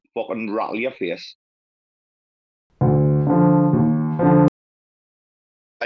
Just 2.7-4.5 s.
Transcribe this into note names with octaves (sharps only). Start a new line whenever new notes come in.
D2
D3 F3
D#2
D3 F3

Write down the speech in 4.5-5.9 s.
I